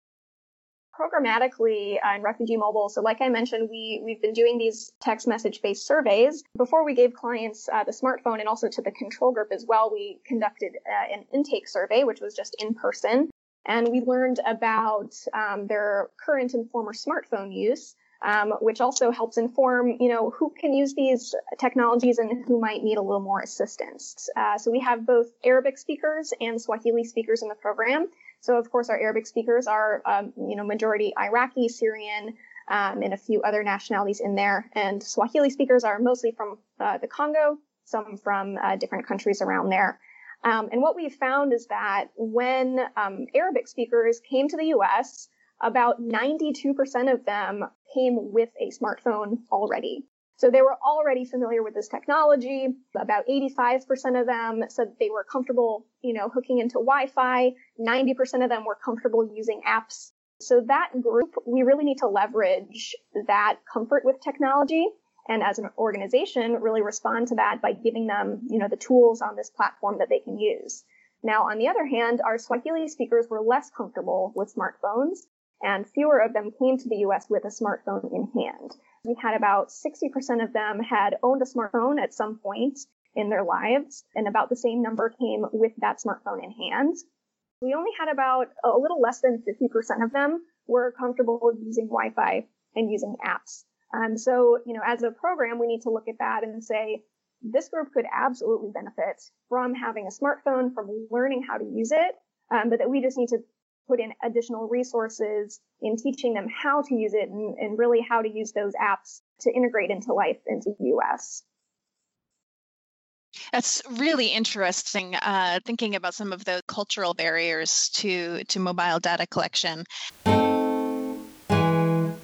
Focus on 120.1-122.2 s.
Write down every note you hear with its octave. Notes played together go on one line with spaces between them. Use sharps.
A3 C4 D#4 A4
E3 G#3